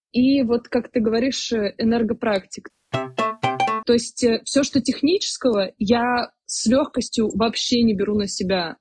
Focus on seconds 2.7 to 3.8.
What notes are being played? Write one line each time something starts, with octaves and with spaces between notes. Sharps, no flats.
C3 E5
A3 E5
C3 G5
G5
A3